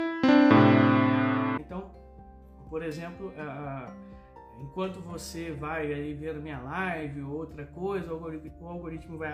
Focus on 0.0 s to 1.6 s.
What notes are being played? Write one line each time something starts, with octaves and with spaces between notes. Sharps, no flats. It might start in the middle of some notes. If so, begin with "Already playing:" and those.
Already playing: E4
C4
D4
A2
C3